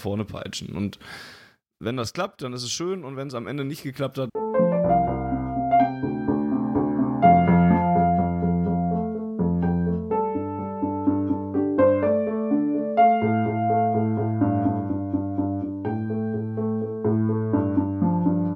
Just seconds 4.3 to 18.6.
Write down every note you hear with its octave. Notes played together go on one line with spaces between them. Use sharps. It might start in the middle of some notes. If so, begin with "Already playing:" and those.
A3 A4
F3 C5
D5
C2
F5
C2
C3
C3
F5
C3 G5
D2
D2
C3
D2
C3
F2 F5
F2
F3
F2
F2
F2
F2
A3
A3
F2
F2 G5
A3
G3 A4
G2
G3
G2
G2
G2
D3 G4
G2 C5
A3 D5
A3
D3
A3
A3 F5
A2
A2
A3
A2
A2
G2
G2
G2
G2
G2
G2
A2 G5
A3
A2
A3
A3
A2
A3
G2
G2
F3
G2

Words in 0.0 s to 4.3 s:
vorne peitschen. Und wenn das klappt, dann ist es schön und wenn es am Ende nicht geklappt hat,